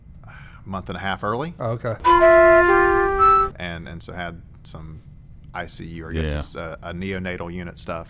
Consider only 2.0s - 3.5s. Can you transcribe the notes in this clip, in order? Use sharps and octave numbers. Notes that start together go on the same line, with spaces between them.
F4 B5
E5
G4
E6